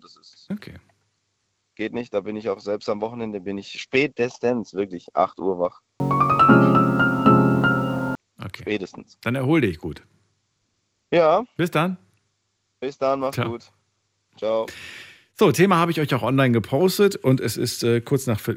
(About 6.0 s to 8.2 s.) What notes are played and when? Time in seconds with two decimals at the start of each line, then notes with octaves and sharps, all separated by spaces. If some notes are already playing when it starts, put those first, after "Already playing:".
Already playing: C#3 F#3 A#3
6.11 C#6
6.20 D6
6.30 D#6
6.39 E6
6.48 C3 F3 G#3 C#4 F6
6.75 E6
6.99 F6
7.25 C3 F3 G#3 C#4 E6
7.64 F6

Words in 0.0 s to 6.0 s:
Das ist. Okay. Geht nicht. Da bin ich auch selbst am Wochenende bin ich spätestens wirklich 8 Uhr wach.